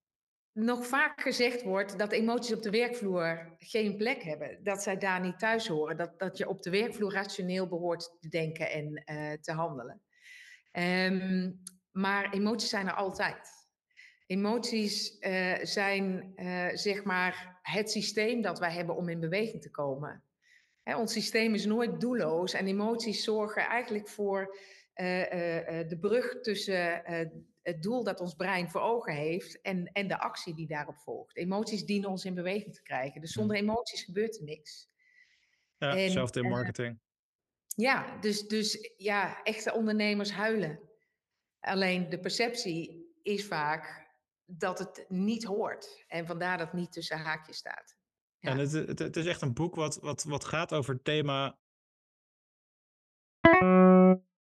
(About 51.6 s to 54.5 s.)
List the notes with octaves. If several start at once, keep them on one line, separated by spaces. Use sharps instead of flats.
E4
F#4
F#3